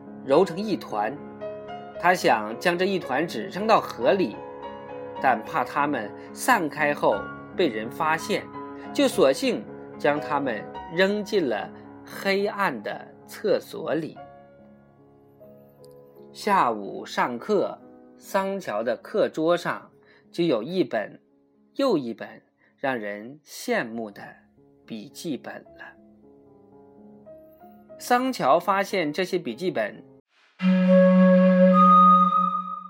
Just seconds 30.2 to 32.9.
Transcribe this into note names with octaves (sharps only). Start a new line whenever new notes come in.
F#3
C#5
D#6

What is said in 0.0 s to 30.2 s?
揉成一团。他想将这一团纸扔到河里，但怕它们散开后被人发现，就索性将它们扔进了黑暗的厕所里。下午上课。桑乔的课桌上就有一本又一本让人羡慕的笔记本了。桑乔发现这些笔记本